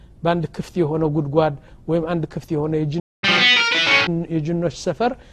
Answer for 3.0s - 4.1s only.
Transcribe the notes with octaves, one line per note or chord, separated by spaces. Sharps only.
F3 G3
B3
A#4
E4 B4
A2 C#4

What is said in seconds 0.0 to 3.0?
በአንድ ክፍት የሆነ ጉድጓድ ወይም አንድ ክፍት የሆነ